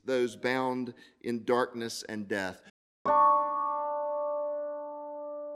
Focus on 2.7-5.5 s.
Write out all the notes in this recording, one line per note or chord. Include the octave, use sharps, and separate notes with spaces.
D4 C#6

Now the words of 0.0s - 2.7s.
those bound in darkness and death,